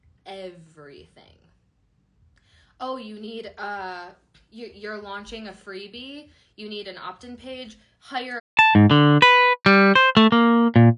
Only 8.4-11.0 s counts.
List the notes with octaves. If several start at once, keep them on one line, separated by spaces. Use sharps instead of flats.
A5
G#2
D3
B4
G3
C5
A3
A#3
A#2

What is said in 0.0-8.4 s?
everything. Oh you need uh you, you're launching a freebie? You need an opt-in page? Hire